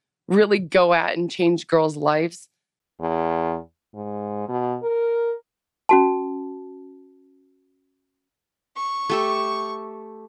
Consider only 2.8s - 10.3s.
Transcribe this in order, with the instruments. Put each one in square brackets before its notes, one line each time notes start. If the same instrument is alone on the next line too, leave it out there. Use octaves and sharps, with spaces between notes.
[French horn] E2
G#2
B2
A#4
[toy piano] C#4 F#4 A5
[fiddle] C#6
[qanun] A3 G4 E5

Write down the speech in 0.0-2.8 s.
really go at and change girls' lives